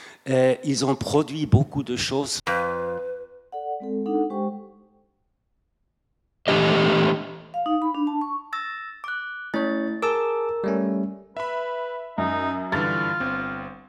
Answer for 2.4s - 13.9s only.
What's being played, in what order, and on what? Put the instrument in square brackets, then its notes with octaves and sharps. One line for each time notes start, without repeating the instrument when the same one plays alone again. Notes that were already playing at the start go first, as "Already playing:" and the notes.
[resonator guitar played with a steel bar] F2 [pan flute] B4
[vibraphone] A4 D5 F#5
G#3 C4 A4
D4 D#4 A4 F#5
G#3 G4 C5 G5 C#6
[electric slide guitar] E3 A3 D4 G4 D#5
[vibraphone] F5
D#4
B5
D4
A5
C#6
[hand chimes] E6 A6 A#6
D6 F#6
[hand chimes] A3 E4 A6 [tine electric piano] C#4 C#5
[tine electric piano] G#4 A5 D6 [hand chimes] A#4 E6
[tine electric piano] G3 A3 C#4
[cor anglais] B4 [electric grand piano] E5 B5
[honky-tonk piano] F#2 [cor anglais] D#4
[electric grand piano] G2 D3 E3 [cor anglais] F4 [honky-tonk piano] A6
[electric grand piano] G1 C4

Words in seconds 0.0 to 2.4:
Ils ont produit beaucoup de choses